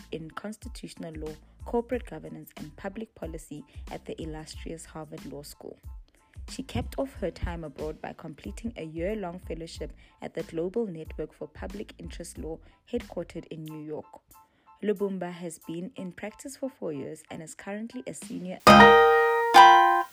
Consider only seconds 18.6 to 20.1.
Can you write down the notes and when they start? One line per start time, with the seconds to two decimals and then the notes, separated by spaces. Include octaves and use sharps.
18.67 C#2 D#5 G5
18.80 A#4 A#6
19.54 F4 G5 B5